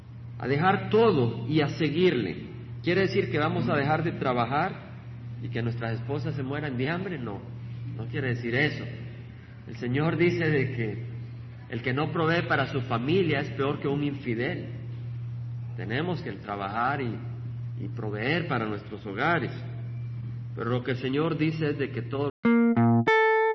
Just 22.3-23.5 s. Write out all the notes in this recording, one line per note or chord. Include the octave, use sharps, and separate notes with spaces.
A#3
A#2
A4